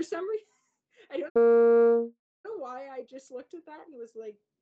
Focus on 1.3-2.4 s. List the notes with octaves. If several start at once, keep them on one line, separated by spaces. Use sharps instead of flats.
A#3